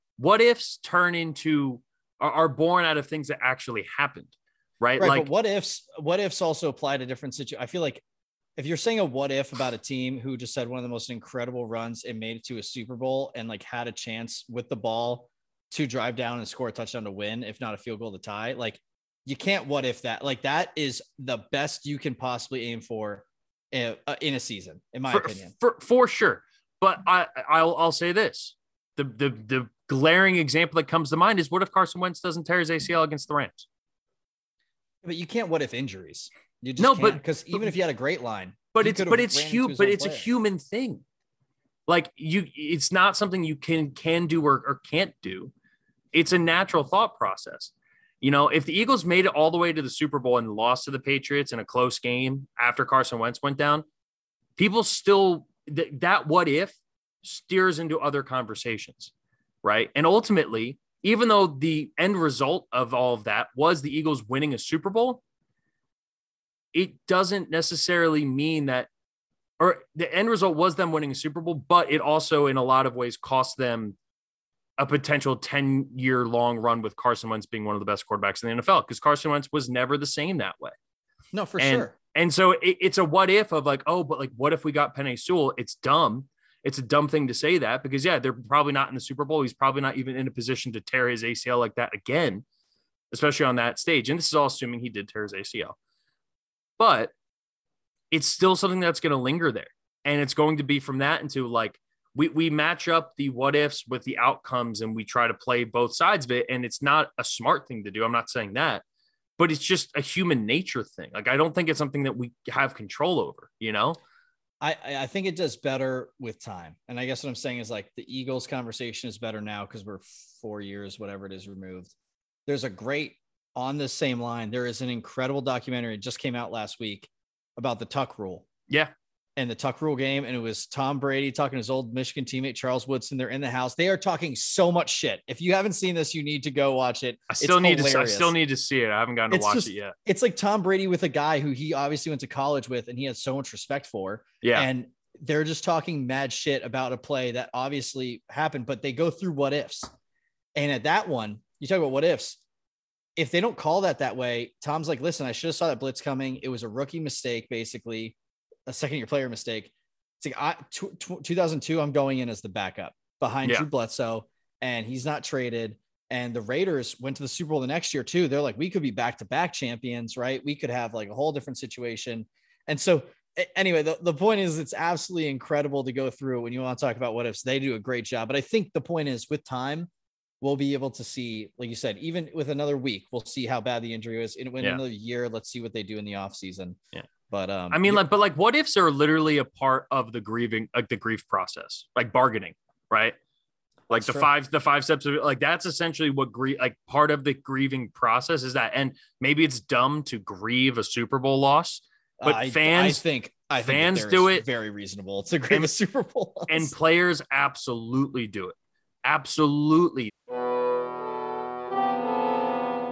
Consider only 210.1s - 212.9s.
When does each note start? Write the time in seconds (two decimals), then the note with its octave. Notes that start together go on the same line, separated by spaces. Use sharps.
210.30 E2 B2 B3 B4
210.99 A4
211.69 E2 C3 F3 B3 G4
212.04 A4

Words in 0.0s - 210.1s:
what ifs turn into are, are born out of things that actually happened, right? right like what ifs, what ifs also apply to different situations. I feel like if you're saying a what if about a team who just had one of the most incredible runs and made it to a Super Bowl and like had a chance with the ball to drive down and score a touchdown to win, if not a field goal to tie, like you can't what if that. Like that is the best you can possibly aim for in, uh, in a season, in my for, opinion. For, for sure. But I, I'll, I'll say this: the, the the glaring example that comes to mind is what if Carson Wentz doesn't tear his ACL against the Rams? But you can't what if injuries. You just no, but because even if you had a great line, but it's but it's human, but it's player. a human thing. Like you, it's not something you can can do or, or can't do. It's a natural thought process. You know, if the Eagles made it all the way to the Super Bowl and lost to the Patriots in a close game after Carson Wentz went down, people still th- that what if steers into other conversations, right? And ultimately, even though the end result of all of that was the Eagles winning a Super Bowl, it doesn't necessarily mean that, or the end result was them winning a Super Bowl, but it also, in a lot of ways, cost them a potential 10 year long run with Carson Wentz being one of the best quarterbacks in the NFL because Carson Wentz was never the same that way. No, for and, sure. And so it, it's a what if of like, oh, but like, what if we got Penei Sewell? It's dumb. It's a dumb thing to say that because, yeah, they're probably not in the Super Bowl. He's probably not even in a position to tear his ACL like that again, especially on that stage. And this is all assuming he did tear his ACL. But it's still something that's going to linger there. And it's going to be from that into like, we, we match up the what ifs with the outcomes and we try to play both sides of it. And it's not a smart thing to do. I'm not saying that but it's just a human nature thing. Like I don't think it's something that we have control over, you know? I, I think it does better with time. And I guess what I'm saying is like the Eagles conversation is better now because we're four years, whatever it is, removed. There's a great on the same line. There is an incredible documentary. It just came out last week about the tuck rule. Yeah and the Tuck Rule game, and it was Tom Brady talking to his old Michigan teammate Charles Woodson. They're in the house. They are talking so much shit. If you haven't seen this, you need to go watch it. I still it's need hilarious. to. I still need to see it. I haven't gotten to it's watch just, it yet. It's like Tom Brady with a guy who he obviously went to college with, and he has so much respect for. Yeah, and they're just talking mad shit about a play that obviously happened, but they go through what ifs. And at that one, you talk about what ifs. If they don't call that that way, Tom's like, listen, I should have saw that blitz coming. It was a rookie mistake, basically, a second year player mistake it's like I, t- t- 2002, I'm going in as the backup behind yeah. Drew Bledsoe, and he's not traded. And the Raiders went to the Super Bowl the next year too. They're like, we could be back to back champions, right? We could have like a whole different situation. And so, anyway, the, the point is, it's absolutely incredible to go through when you want to talk about what ifs. They do a great job. But I think the point is, with time, we'll be able to see, like you said, even with another week, we'll see how bad the injury was. In, in yeah. another year, let's see what they do in the offseason. Yeah. But um, I mean, like, but like, what ifs are literally a part of the grieving, like the grief process, like bargaining, right? Like that's the true. five, the five steps of it, like that's essentially what grief, like part of the grieving process is that. And maybe it's dumb to grieve a Super Bowl loss, but uh, fans, I think, I fans do it very reasonable to grieve and, a Super Bowl, loss. and players absolutely do it. Absolutely.